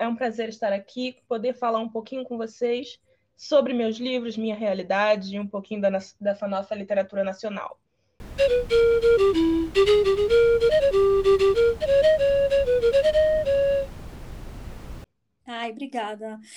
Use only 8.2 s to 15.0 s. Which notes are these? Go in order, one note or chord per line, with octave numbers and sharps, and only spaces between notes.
C#5
B4
A#4
A#4
G4
E4
G4
G#4
G4
G#4
A#4
A#4
D#5
C#5
G4
G4
G4
A#4
D#5
C#5
D#5
C#5
C#5
B4
A#4
C#5
D#5
D#5
C#5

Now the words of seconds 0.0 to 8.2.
É um prazer estar aqui, poder falar um pouquinho com vocês sobre meus livros, minha realidade e um pouquinho da, dessa nossa literatura nacional.